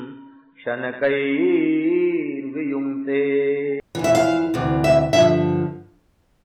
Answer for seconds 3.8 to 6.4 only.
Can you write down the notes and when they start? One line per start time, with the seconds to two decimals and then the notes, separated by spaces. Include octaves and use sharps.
3.95 F2 E3
4.04 E5
4.15 F5
4.54 D2 C3 E3
4.84 E5
5.13 G2 D3 F3 E5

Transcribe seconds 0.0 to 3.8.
शनकैर्वियुङ्क्ते।